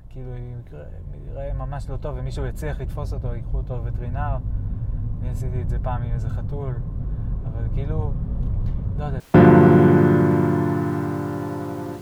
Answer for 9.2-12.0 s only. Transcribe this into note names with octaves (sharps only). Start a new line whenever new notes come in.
G2 A#2 D3 F3 F#3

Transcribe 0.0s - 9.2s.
כאילו, ייראה ממש לא טוב, ומישהו יצליח לתפוס אותו, ייקחו אותו לווטרינר. אני עשיתי את זה פעם עם איזה חתול, אבל כאילו, לא יודע,